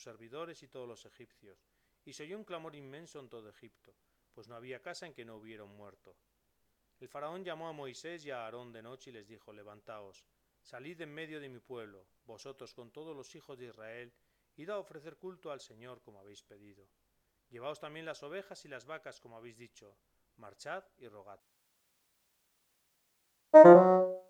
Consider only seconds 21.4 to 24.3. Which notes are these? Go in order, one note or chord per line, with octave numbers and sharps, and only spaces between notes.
D#4
F3
F#3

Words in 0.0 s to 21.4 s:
servidores y todos los egipcios, y se oyó un clamor inmenso en todo Egipto, pues no había casa en que no hubiera un muerto. El faraón llamó a Moisés y a Aarón de noche y les dijo Levantaos, salid en medio de mi pueblo, vosotros con todos los hijos de Israel, id a ofrecer culto al Señor como habéis pedido. Llevaos también las ovejas y las vacas como habéis dicho, marchad y rogad